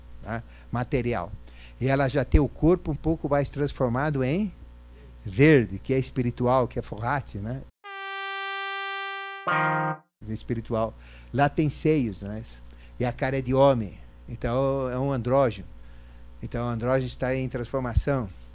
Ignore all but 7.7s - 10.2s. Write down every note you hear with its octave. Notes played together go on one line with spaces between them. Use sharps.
G4
D#3 F3